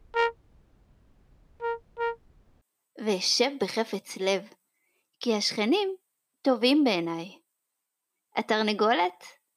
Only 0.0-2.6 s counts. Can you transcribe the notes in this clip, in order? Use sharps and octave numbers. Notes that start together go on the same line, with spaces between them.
A#4
A#4
A#4